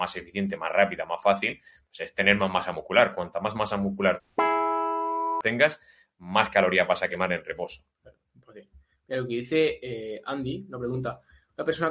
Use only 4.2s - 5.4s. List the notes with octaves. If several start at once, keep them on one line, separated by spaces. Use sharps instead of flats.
E4 G#4